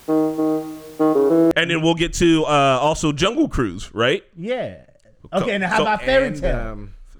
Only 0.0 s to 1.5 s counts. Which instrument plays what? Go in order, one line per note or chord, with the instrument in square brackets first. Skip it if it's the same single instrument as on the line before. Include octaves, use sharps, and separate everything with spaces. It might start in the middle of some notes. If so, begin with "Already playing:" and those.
[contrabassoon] D#3
D#3
D#3
C#3
E3